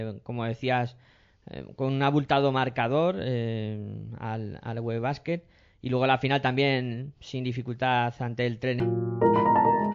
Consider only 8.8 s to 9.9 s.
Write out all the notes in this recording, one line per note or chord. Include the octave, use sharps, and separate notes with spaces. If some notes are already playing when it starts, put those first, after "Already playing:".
Already playing: A#2 F#3
A2 F3 G#3 A#4 A#5
B5
A#5
A5
A#4 A#5
G#3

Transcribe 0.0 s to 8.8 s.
como decías, eh, con un abultado marcador eh, al, al Web Basket. Y luego la final también sin dificultad ante el,